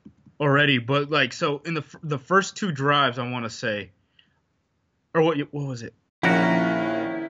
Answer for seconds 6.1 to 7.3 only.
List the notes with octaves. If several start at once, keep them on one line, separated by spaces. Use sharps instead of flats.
A#1 D#3 F3 C#4 E4 F#4 A#4 F#6